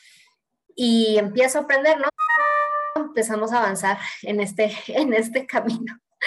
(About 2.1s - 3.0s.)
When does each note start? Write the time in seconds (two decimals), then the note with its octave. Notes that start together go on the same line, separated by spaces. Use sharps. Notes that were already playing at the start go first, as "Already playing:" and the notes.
2.20 D#6
2.29 A#5
2.38 D5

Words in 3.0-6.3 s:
Empezamos a avanzar en este, en este camino.